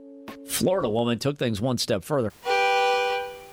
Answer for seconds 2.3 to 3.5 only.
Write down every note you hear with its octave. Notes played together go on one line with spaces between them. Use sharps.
G4 B4